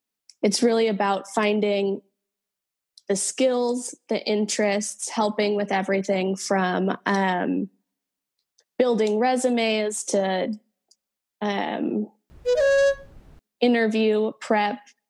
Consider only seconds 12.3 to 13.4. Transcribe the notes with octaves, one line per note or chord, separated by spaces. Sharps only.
B4
D#5
C#5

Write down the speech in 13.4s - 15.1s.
interview prep